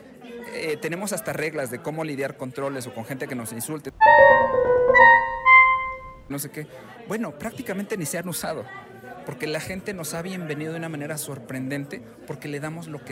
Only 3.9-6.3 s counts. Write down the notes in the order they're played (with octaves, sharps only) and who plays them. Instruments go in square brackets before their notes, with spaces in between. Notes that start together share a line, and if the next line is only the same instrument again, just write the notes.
[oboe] A5
[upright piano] D5 [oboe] A#5
[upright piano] C#5
C5
C5
B4
B4
B4
C5
[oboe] B5
[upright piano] C5 [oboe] A#5
[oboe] C6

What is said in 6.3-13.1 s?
no sé qué. Bueno, prácticamente ni se han usado porque la gente nos ha bienvenido de una manera sorprendente porque le damos lo que